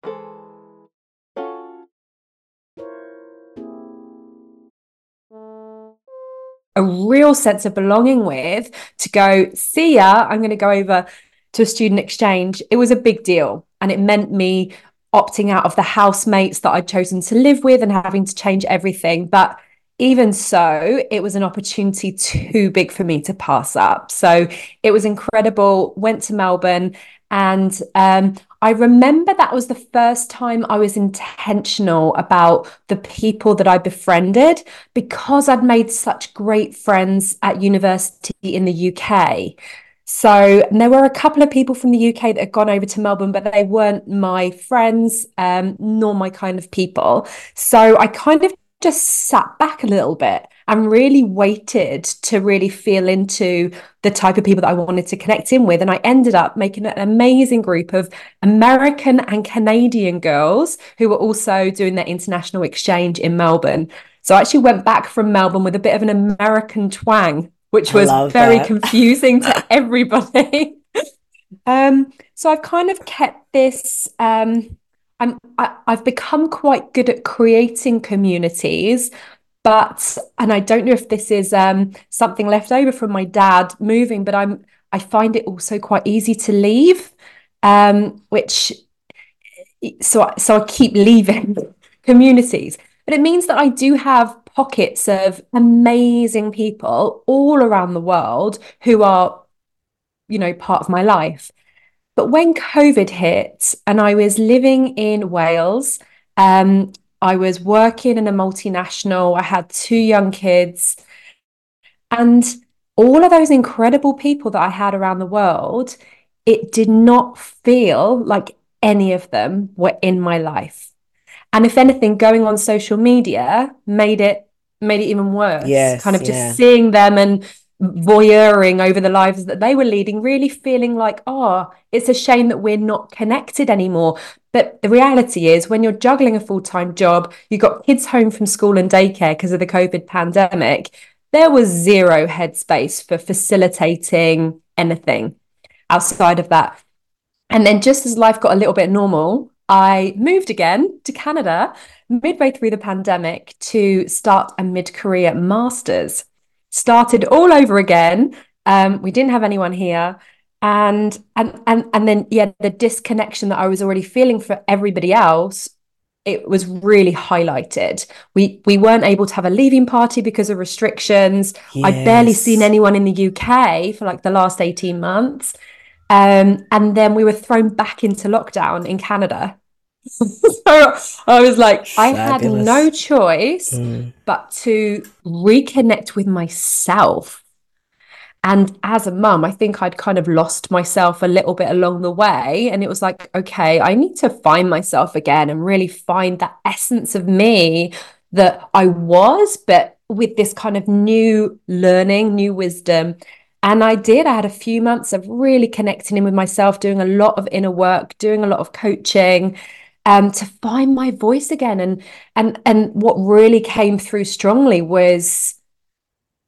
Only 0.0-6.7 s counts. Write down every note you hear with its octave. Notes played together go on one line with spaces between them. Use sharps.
E3 G#3 A4 C5
C#4 F4 F#4 A4 C#5
E4 F4 A#4 C5 C#5
A#3 C4 E4 G4 G#4
A3
C5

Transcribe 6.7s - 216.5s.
a real sense of belonging with to go, see ya, I'm going to go over to a student exchange. It was a big deal. And it meant me opting out of the housemates that I'd chosen to live with and having to change everything. But even so, it was an opportunity too big for me to pass up. So it was incredible. Went to Melbourne, and um, I remember that was the first time I was intentional about the people that I befriended because I'd made such great friends at university in the UK. So there were a couple of people from the UK that had gone over to Melbourne, but they weren't my friends, um, nor my kind of people. So I kind of just sat back a little bit and really waited to really feel into the type of people that I wanted to connect in with. And I ended up making an amazing group of American and Canadian girls who were also doing their international exchange in Melbourne. So I actually went back from Melbourne with a bit of an American twang, which was very that. confusing to everybody. um, so I've kind of kept this. Um, I'm, I, I've become quite good at creating communities but and i don't know if this is um, something left over from my dad moving but i'm i find it also quite easy to leave um, which so so i keep leaving communities. But it means that i do have pockets of amazing people all around the world who are you know part of my life. But when covid hit and i was living in wales um, I was working in a multinational. I had two young kids. And all of those incredible people that I had around the world, it did not feel like any of them were in my life. And if anything, going on social media made it made it even worse. Yes, kind of just yeah. seeing them and voyeuring over the lives that they were leading, really feeling like, oh, it's a shame that we're not connected anymore. But the reality is, when you're juggling a full time job, you've got kids home from school and daycare because of the COVID pandemic, there was zero headspace for facilitating anything outside of that. And then just as life got a little bit normal, I moved again to Canada midway through the pandemic to start a mid career master's. Started all over again. Um, we didn't have anyone here. And and and and then yeah, the disconnection that I was already feeling for everybody else it was really highlighted. We we weren't able to have a leaving party because of restrictions. Yes. I'd barely seen anyone in the UK for like the last 18 months. Um, and then we were thrown back into lockdown in Canada. so I was like, Fabulous. I had no choice mm. but to reconnect with myself and as a mum, I think I'd kind of lost myself a little bit along the way. And it was like, okay, I need to find myself again and really find that essence of me that I was, but with this kind of new learning, new wisdom. And I did. I had a few months of really connecting in with myself, doing a lot of inner work, doing a lot of coaching. Um, to find my voice again and and and what really came through strongly was